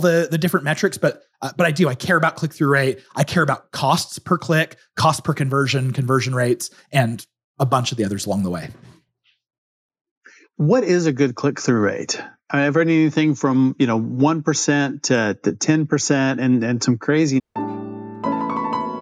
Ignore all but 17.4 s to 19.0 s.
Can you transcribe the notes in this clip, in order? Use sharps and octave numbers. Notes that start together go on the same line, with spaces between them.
A2 G3 D4 A5
E3 A3 C#4 B5
A5
B5
C#6
B5
A5
B5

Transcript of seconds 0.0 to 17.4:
the the different metrics, but uh, but I do. I care about click through rate. I care about costs per click, cost per conversion, conversion rates, and a bunch of the others along the way. What is a good click through rate? I've heard anything from you know one percent to ten percent, and and some crazy